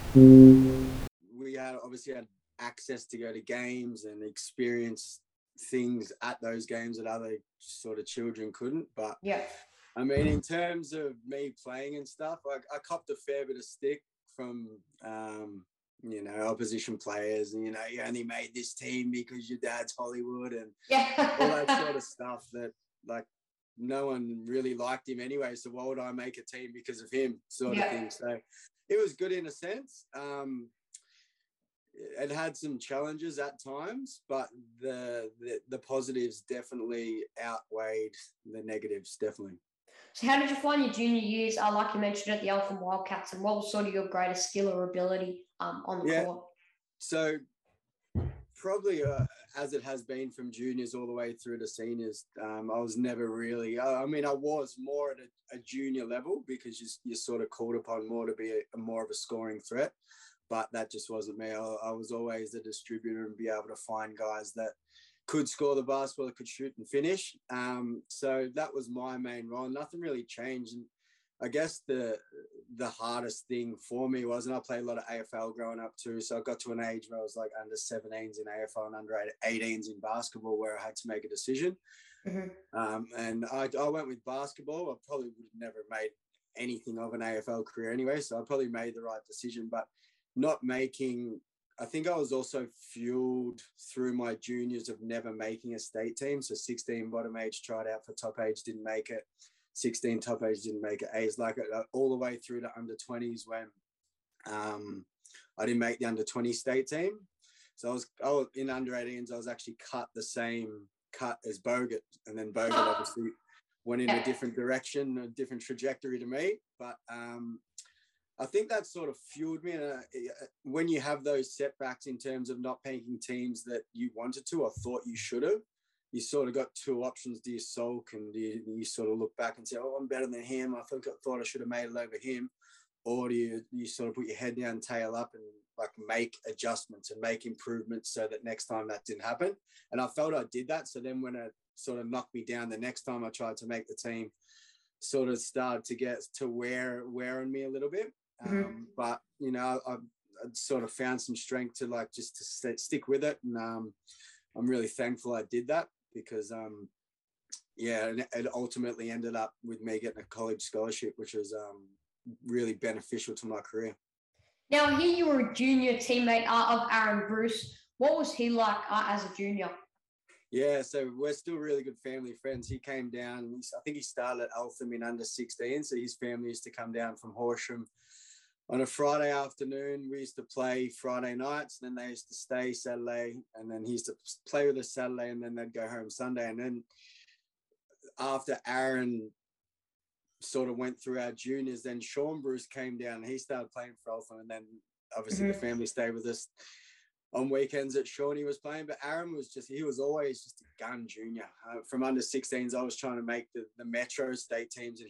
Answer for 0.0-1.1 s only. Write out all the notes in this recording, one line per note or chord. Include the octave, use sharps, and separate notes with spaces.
C3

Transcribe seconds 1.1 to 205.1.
we had obviously had access to go to games and experience things at those games that other sort of children couldn't. But yeah, I mean, in terms of me playing and stuff, I, I copped a fair bit of stick from um, you know, opposition players, and you know, you only made this team because your dad's Hollywood and yeah. all that sort of stuff that like no one really liked him anyway. So why would I make a team because of him, sort yeah. of thing. So it was good in a sense. Um, it had some challenges at times, but the, the the positives definitely outweighed the negatives. Definitely. So, how did you find your junior years? Uh, like you mentioned at the Eltham Wildcats, and what was sort of your greatest skill or ability um, on the yeah. court? So, probably uh, as it has been from juniors all the way through to seniors, um, I was never really. I, I mean, I was more at a, a junior level because you, you're sort of called upon more to be a, a more of a scoring threat, but that just wasn't me. I, I was always a distributor and be able to find guys that could score the basketball, could shoot and finish. Um, so that was my main role. Nothing really changed. And I guess the the hardest thing for me was, and I played a lot of AFL growing up too. So I got to an age where I was like under 17s in AFL and under 18s in basketball, where I had to make a decision. Mm-hmm. Um, and I, I went with basketball. I probably would have never made anything of an AFL career anyway. So I probably made the right decision, but not making I think I was also fueled through my juniors of never making a state team. So 16 bottom age tried out for top age, didn't make it. 16 top age didn't make it. A's like uh, all the way through to under 20s when um, I didn't make the under 20 state team. So I was, I was in under 18s. I was actually cut the same cut as Bogut, and then Bogut obviously went in a different direction, a different trajectory to me. But um, I think that sort of fueled me. And uh, uh, when you have those setbacks in terms of not picking teams that you wanted to or thought you should have, you sort of got two options. Do you sulk and do you, you, sort of look back and say, "Oh, I'm better than him. I think I thought I should have made it over him," or do you you sort of put your head down, tail up, and like make adjustments and make improvements so that next time that didn't happen? And I felt I did that. So then when it sort of knocked me down the next time I tried to make the team, sort of started to get to wear wear on me a little bit. Mm-hmm. Um, but you know, I, I, sort of found some strength to like just to st- stick with it, and um, I'm really thankful I did that because um, yeah, and it ultimately ended up with me getting a college scholarship, which was um, really beneficial to my career. Now, here you were a junior teammate uh, of Aaron Bruce. What was he like uh, as a junior? Yeah, so we're still really good family friends. He came down, I think he started at Eltham in under 16. So his family used to come down from Horsham on a Friday afternoon, we used to play Friday nights, and then they used to stay Saturday, and then he used to play with us Saturday, and then they'd go home Sunday. And then after Aaron sort of went through our juniors, then Sean Bruce came down and he started playing for Eltham, and then obviously mm-hmm. the family stayed with us on weekends that Shawnee was playing. But Aaron was just, he was always just a gun junior. Uh, from under 16s, I was trying to make the, the metro state teams, and